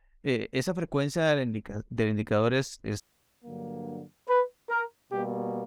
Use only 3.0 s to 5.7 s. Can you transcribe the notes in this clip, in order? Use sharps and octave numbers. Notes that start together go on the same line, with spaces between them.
G2 D3 F#3 A#3
B4
A#4
B2 G3 A#3 G4